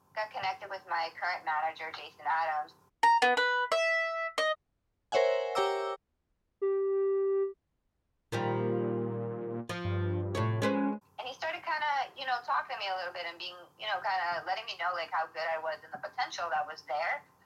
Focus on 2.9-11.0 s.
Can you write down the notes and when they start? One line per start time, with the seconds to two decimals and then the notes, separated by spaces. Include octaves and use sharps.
3.03 A#5
3.22 B3
3.37 B4
3.72 E5
4.38 D#5
5.12 A#4 C5 C#5 E5 F#5 G#5
5.55 G4 C#5 G5 A#5 D6 E6
6.62 G4
8.32 A#2 D#3 F3 G3
9.69 F3
9.85 G2
10.35 A2 C3 C#5
10.62 G#3 C#4 B4 C5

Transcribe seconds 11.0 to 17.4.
And he started kind of, you know, talking to me a little bit and being, you know, kind of letting me know like how good I was and the potential that was there.